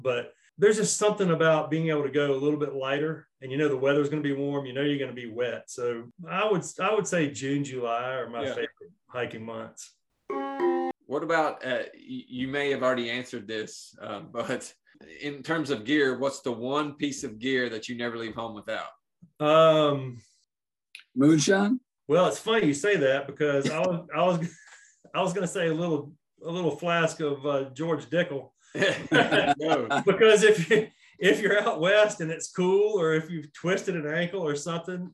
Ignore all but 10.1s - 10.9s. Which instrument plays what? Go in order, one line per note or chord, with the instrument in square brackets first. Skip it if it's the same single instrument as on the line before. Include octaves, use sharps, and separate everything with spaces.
[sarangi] C#4 [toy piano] G4
[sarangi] C4 [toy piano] F4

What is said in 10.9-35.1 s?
What about uh, you may have already answered this, um, but in terms of gear, what's the one piece of gear that you never leave home without? Um, moonshine. Well, it's funny you say that because I was I was I was going to say a little a little flask of uh, George Dickel. because if you, if you're out west and it's cool, or if you've twisted an ankle or something,